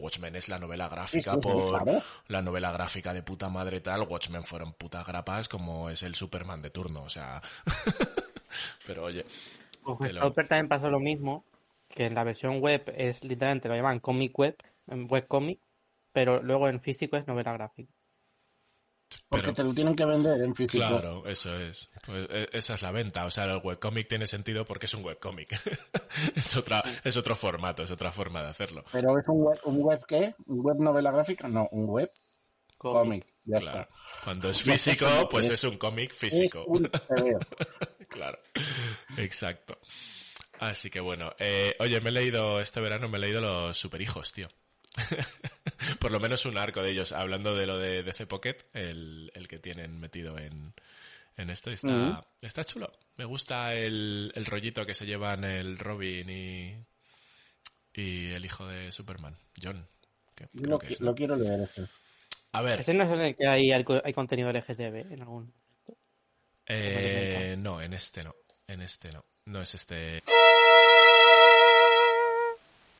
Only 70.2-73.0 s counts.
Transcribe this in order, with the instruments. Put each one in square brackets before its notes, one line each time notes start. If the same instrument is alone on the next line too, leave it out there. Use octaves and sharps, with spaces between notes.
[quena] A#4 [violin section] E5